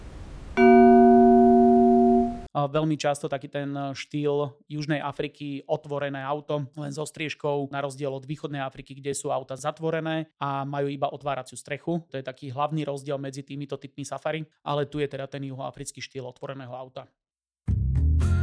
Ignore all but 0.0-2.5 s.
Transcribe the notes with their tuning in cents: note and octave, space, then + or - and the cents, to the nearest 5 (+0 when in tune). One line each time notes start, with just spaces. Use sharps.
A#3 +45 F#4 +25 F5 +0